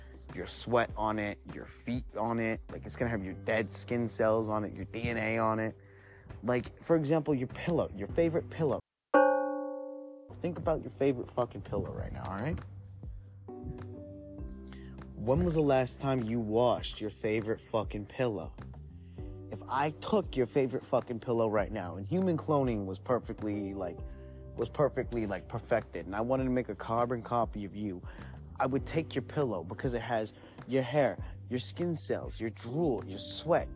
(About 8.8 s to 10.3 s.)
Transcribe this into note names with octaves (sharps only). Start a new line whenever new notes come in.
D4 C5 C#5 A5 C#6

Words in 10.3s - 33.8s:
Think about your favorite fucking pillow right now, alright? When was the last time you washed your favorite fucking pillow? If I took your favorite fucking pillow right now and human cloning was perfectly like was perfectly like perfected and I wanted to make a carbon copy of you, I would take your pillow because it has your hair, your skin cells, your drool, your sweat.